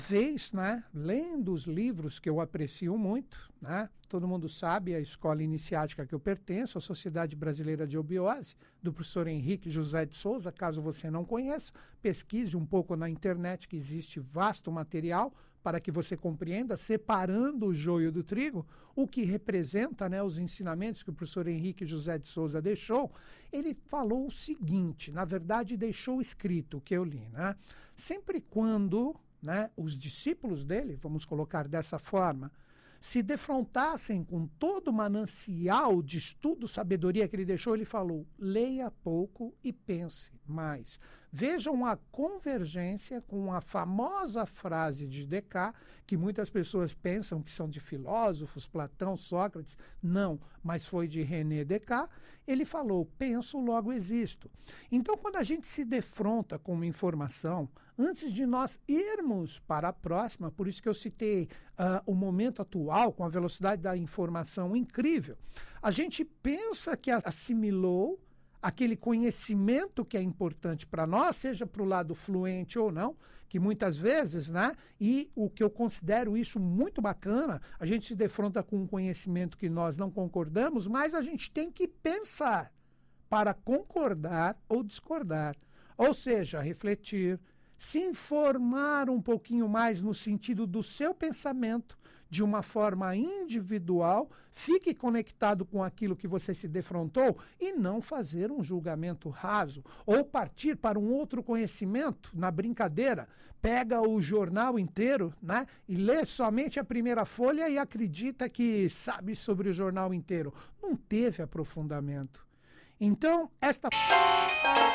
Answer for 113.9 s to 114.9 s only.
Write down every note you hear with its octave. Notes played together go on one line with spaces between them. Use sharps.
C#4 A4 A5
F#4 G4 F5 C6
D#5
C#4 G5 A#5
A#3 A4 C5